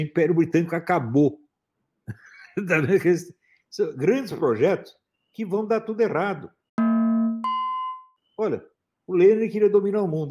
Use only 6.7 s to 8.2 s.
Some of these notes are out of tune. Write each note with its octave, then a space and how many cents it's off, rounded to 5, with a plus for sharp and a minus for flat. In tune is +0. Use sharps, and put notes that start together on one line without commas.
A#3 -45
C6 -30